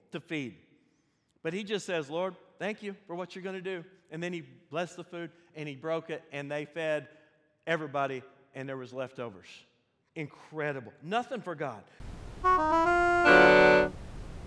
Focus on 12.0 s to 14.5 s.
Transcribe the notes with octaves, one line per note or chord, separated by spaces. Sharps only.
F#4
D#4
E4
F4
D3 F#3 B3 D4